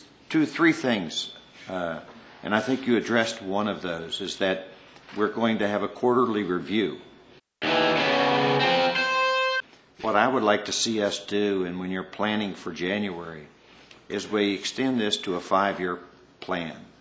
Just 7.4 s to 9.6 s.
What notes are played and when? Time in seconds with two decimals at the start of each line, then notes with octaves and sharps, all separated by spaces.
7.64 D#2 E3
7.97 C#3 B3
8.60 F3 C4
8.96 C5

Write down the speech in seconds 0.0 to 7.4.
two, three things, uh, and I think you addressed one of those, is that we're going to have a quarterly review.